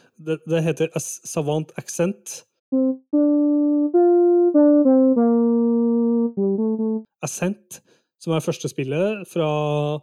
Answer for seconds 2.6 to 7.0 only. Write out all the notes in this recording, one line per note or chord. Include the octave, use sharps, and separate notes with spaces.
C4
D4
F4
D4
C4
A#3
G3
A3
A3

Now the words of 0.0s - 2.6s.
Det, det heter Savant Accent.